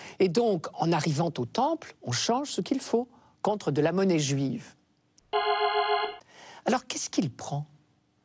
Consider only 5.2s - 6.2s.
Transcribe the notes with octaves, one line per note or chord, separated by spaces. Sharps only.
G#4 F5 F#5 G#5 C6